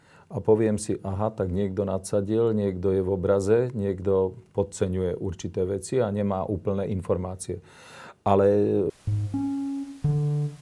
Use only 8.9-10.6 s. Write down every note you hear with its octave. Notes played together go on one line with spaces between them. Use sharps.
G#2
C#4
D3